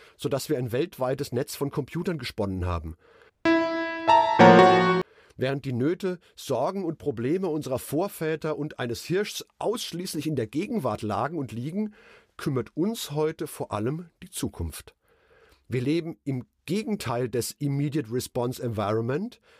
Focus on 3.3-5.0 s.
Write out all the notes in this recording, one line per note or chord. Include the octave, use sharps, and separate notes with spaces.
E4
E5 A5 A#5
A2 F3 A#3 C#5 F#5 A#5
F#4